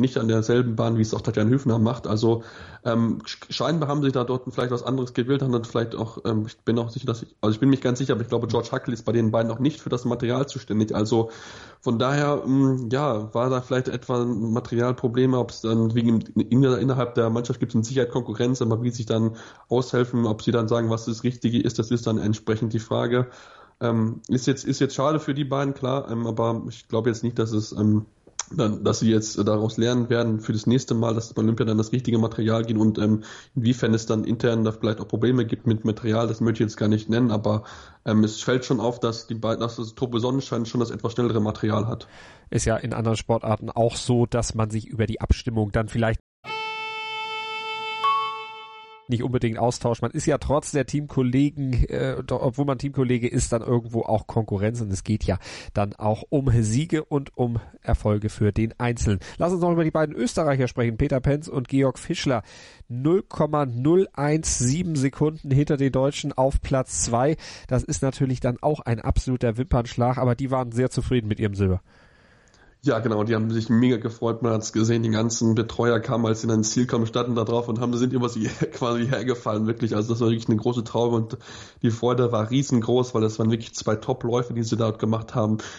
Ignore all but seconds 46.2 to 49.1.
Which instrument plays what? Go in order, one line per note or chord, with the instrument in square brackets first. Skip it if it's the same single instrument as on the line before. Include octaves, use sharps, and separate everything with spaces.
[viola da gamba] A4
[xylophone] C#6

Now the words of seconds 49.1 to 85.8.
nicht unbedingt austauscht. Man ist ja trotz der Teamkollegen, äh, obwohl man Teamkollege ist, dann irgendwo auch Konkurrenz und es geht ja dann auch um Siege und um Erfolge für den Einzelnen. Lass uns noch über die beiden Österreicher sprechen, Peter Penz und Georg Fischler. 0,017 Sekunden hinter den Deutschen auf Platz zwei. Das ist natürlich dann auch ein absoluter Wimpernschlag, aber die waren sehr zufrieden mit ihrem Silber. Ja, genau, die haben sich mega gefreut. Man hat es gesehen, die ganzen Betreuer kamen, als sie dann ins Ziel kamen, standen da drauf und haben, sind über sie quasi hergefallen, wirklich. Also das war wirklich eine große Traube und die Freude war riesengroß, weil das waren wirklich zwei Top-Läufe, die sie dort gemacht haben.